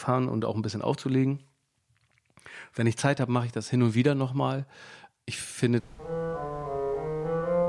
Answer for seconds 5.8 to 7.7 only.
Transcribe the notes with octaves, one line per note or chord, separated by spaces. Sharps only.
D#3
E3
D3
C#3
D#3
E3
F3